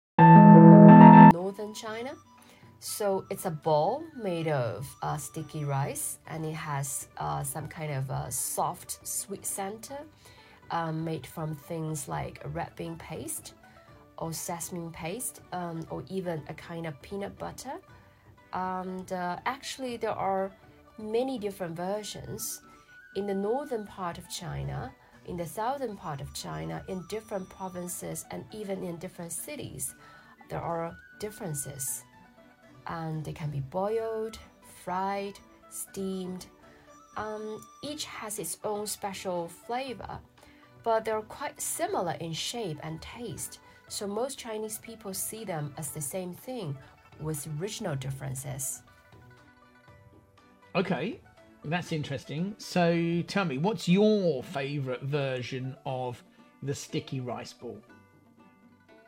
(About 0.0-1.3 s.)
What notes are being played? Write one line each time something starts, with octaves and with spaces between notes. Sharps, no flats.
E3 A5
G#3
E3
G#3
B3 A5
A#5
A5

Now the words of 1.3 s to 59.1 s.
northern China. So it's a ball made of uh, sticky rice and it has uh, some kind of a soft sweet center um, made from things like red bean paste. or sesame paste um, or even a kind of peanut butter. And uh, actually, there are many different versions in the northern part of China, in the southern part of China, in different provinces, and even in different cities. There are differences, and they can be boiled, fried, steamed. Um, each has its own special flavor, but they're quite similar in shape and taste. So most Chinese people see them as the same thing with regional differences. Okay, that's interesting. So tell me, what's your favourite version of the sticky rice ball?